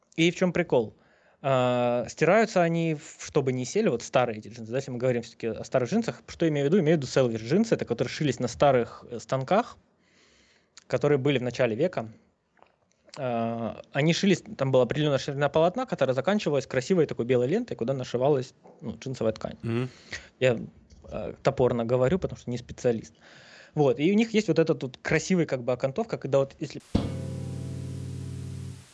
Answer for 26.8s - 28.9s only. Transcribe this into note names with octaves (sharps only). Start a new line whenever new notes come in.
F#2 C3 E3 A3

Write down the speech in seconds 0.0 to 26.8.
И в чем прикол? А, стираются они, чтобы не сели, вот старые эти джинсы. Да, если мы говорим все-таки о старых джинсах, что имею в виду? Имею в виду селвер джинсы, это которые шились на старых э, станках, которые были в начале века. А, они шились, там была определенная ширина полотна, которая заканчивалась красивой такой белой лентой, куда нашивалась ну, джинсовая ткань. Mm-hmm. Я э, топорно говорю, потому что не специалист. Вот, и у них есть вот этот вот красивый как бы окантовка, когда вот если